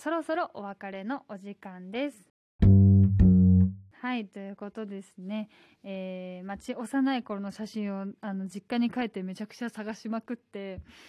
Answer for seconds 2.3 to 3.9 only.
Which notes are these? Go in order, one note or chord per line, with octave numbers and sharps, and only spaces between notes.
G2
F#2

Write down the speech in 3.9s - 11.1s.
はいということですね。えー、まち幼い頃の写真をあの実家に帰ってめちゃくちゃ探しまくって